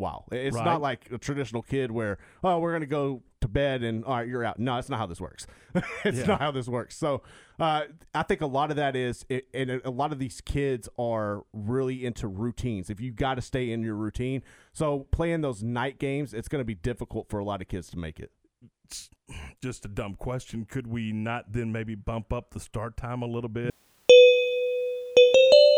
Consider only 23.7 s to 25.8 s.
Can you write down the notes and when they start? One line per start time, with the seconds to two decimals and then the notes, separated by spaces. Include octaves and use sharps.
24.09 B4
25.17 B4
25.34 C5
25.52 D5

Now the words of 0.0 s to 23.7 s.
while. It's Right. not like a traditional kid where oh we're gonna go to bed and all right you're out. No, that's not how this works. it's Yeah. not how this works. So uh, I think a lot of that is, it, and a lot of these kids are really into routines. If you got to stay in your routine, so playing those night games, it's going to be difficult for a lot of kids to make it. Just a dumb question. Could we not then maybe bump up the start time a little bit?